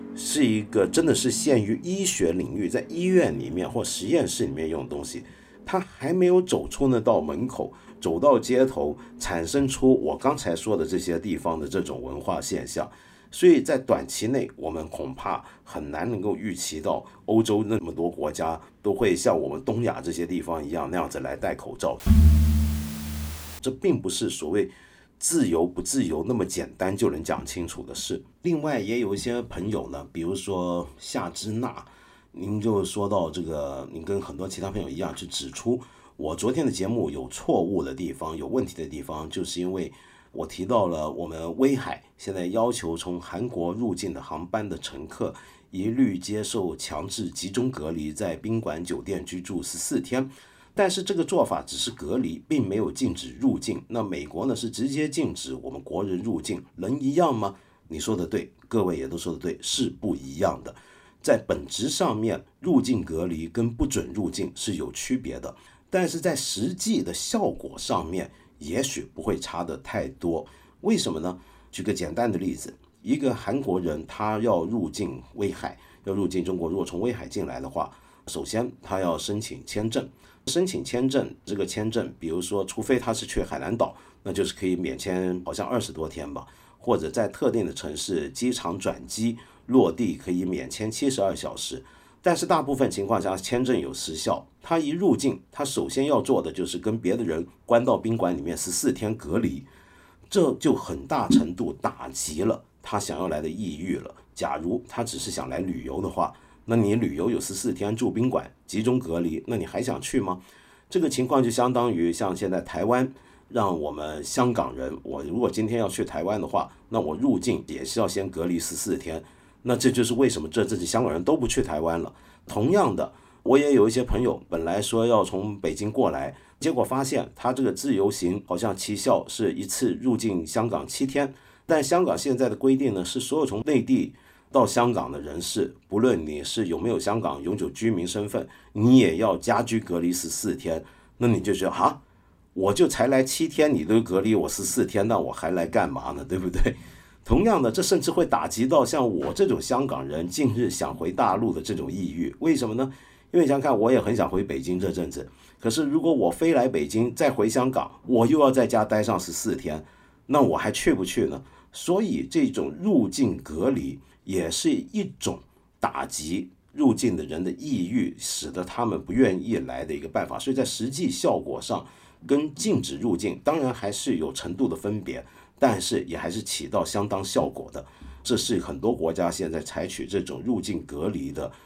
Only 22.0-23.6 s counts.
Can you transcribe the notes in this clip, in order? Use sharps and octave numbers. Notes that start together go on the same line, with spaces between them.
D#2 A3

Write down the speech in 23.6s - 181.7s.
这并不是所谓。自由不自由那么简单就能讲清楚的事。另外也有一些朋友呢，比如说夏之娜，您就说到这个，您跟很多其他朋友一样，去指出我昨天的节目有错误的地方、有问题的地方，就是因为我提到了我们威海现在要求从韩国入境的航班的乘客一律接受强制集中隔离，在宾馆酒店居住十四天。但是这个做法只是隔离，并没有禁止入境。那美国呢是直接禁止我们国人入境，能一样吗？你说的对，各位也都说的对，是不一样的。在本质上面，入境隔离跟不准入境是有区别的，但是在实际的效果上面，也许不会差的太多。为什么呢？举个简单的例子，一个韩国人他要入境威海，要入境中国，如果从威海进来的话。首先他要申请签证，申请签证这个签证，比如说，除非他是去海南岛，那就是可以免签，好像二十多天吧，或者在特定的城市机场转机落地可以免签七十二小时。但是大部分情况下，签证有时效。他一入境，他首先要做的就是跟别的人关到宾馆里面十四天隔离，这就很大程度打击了他想要来的意欲了。假如他只是想来旅游的话，那你旅游有十四天住宾馆集中隔离，那你还想去吗？这个情况就相当于像现在台湾让我们香港人，我如果今天要去台湾的话，那我入境也是要先隔离十四天。那这就是为什么这这些香港人都不去台湾了。同样的，我也有一些朋友本来说要从北京过来，结果发现他这个自由行好像期效是一次入境香港七天，但香港现在的规定呢是所有从内地到香港的人士，不论你是有没有香港永久居民身份，你也要家居隔离十四天。那你就觉得哈，我就才来七天，你都隔离我十四天，那我还来干嘛呢？对不对？同样的，这甚至会打击到像我这种香港人近日想回大陆的这种意欲。为什么呢？因为想想看，我也很想回北京这阵子。可是如果我飞来北京再回香港，我又要在家待上十四天，那我还去不去呢？所以这种入境隔离也是一种打击入境的人的意欲，使得他们不愿意来的一个办法。所以在实际效果上，跟禁止入境当然还是有程度的分别。但是也还是起到相当效果的，这是很多国家现在采取这种入境隔离的